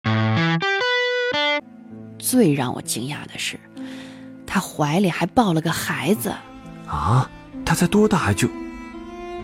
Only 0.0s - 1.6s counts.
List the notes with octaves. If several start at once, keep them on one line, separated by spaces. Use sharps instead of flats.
A2
E3
G4
B4
D4